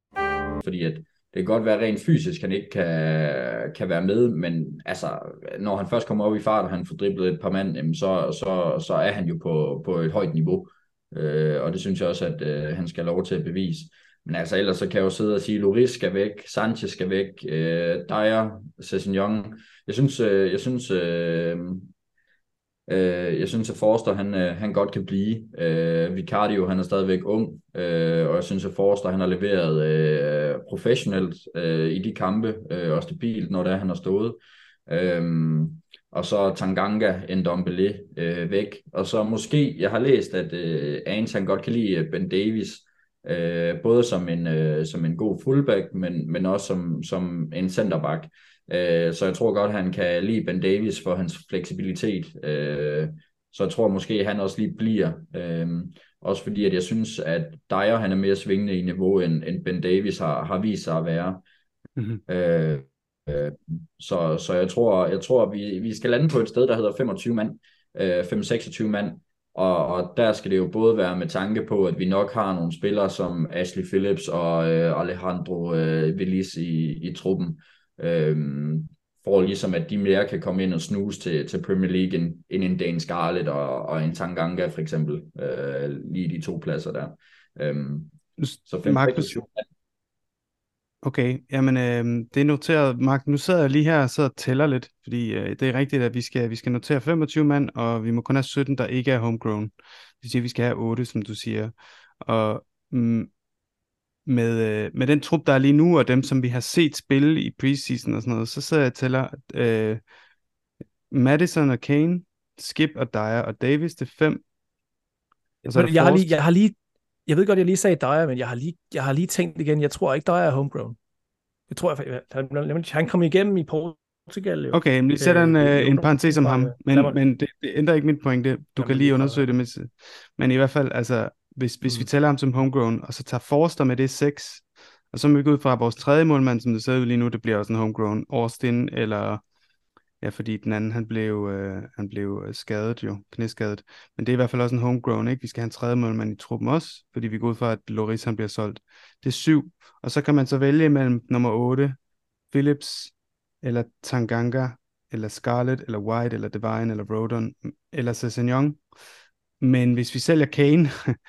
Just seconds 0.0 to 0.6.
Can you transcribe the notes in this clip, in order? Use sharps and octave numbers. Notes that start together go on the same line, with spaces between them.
D2 D3 G#3 G4 G5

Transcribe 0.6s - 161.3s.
fordi at det kan godt være rent fysisk, han ikke kan, kan være med, men altså, når han først kommer op i fart, og han får driblet et par mand, jamen, så, så, så er han jo på, på et højt niveau. Øh, og det synes jeg også, at øh, han skal have lov til at bevise. Men altså ellers så kan jeg jo sidde og sige, Loris skal væk, Sanchez skal væk, øh, Dyer, Sessignon. Jeg synes, øh, jeg synes, øh, øh, jeg synes, at Forster, han, øh, han godt kan blive. Øh, Vicario, han er stadigvæk ung, øh, og jeg synes, at Forster, han har leveret øh, professionelt øh, i de kampe, øh, og stabilt, når det er, han har stået. Øh, og så Tanganga, Ndombele øh, væk. Og så måske, jeg har læst, at øh, Ains, han godt kan lide øh, Ben Davis, øh, både som en, øh, som en god fullback, men, men også som, som en centerback. Øh, så jeg tror godt, han kan lide Ben Davis for hans fleksibilitet. Øh, så jeg tror måske, han også lige bliver. Øh, også fordi, at jeg synes, at Dyer han er mere svingende i niveau, end, end Ben Davis har, har vist sig at være. Mm-hmm. Øh, øh, så, så jeg tror, jeg tror vi, vi skal lande på et sted, der hedder 25 mand, øh, 5-26 mand, og, og der skal det jo både være med tanke på, at vi nok har nogle spillere som Ashley Phillips og øh, Alejandro øh, Velis i, i truppen, øh, for ligesom at de mere kan komme ind og snuse til, til Premier League end, end en Dan Scarlett og, og en Tanganga for eksempel, øh, lige de to pladser der. Øh, så 5 Markus, Okay, jamen øh, det er noteret. Mark, nu sidder jeg lige her og sidder og tæller lidt, fordi øh, det er rigtigt, at vi skal, vi skal notere 25 mand, og vi må kun have 17, der ikke er homegrown. Det vil sige, at vi skal have 8, som du siger. Og mm, med, øh, med den trup, der er lige nu, og dem, som vi har set spille i preseason og sådan noget, så sidder jeg og tæller øh, Madison og Kane, Skip og Dyer og Davis, det er fem. Og så er jeg, har lige, jeg har lige jeg ved godt, jeg lige sagde Dyer, men jeg har lige, jeg har lige tænkt igen, jeg tror ikke, Dyer er homegrown. Det tror jeg, han, han kom igennem i Portugal. Jo. Okay, men sætter en, øh, en parentes om ham, men, men det, det ændrer ikke mit point. Det, du kan lige undersøge det. Med, men i hvert fald, altså, hvis, hvis mm. vi tæller ham som homegrown, og så tager Forster med det 6, og så må vi gå ud fra vores tredje målmand, som det ser ud lige nu, det bliver også en homegrown, Austin, eller ja, fordi den anden, han blev, øh, han blev øh, skadet jo, knæskadet. Men det er i hvert fald også en homegrown, ikke? Vi skal have en tredje målmand i truppen også, fordi vi går ud fra, at Loris han bliver solgt. Det er syv, og så kan man så vælge mellem nummer 8, Phillips, eller Tanganga, eller Scarlett, eller White, eller Divine, eller Rodon, eller Sessegnon. Men hvis vi sælger Kane,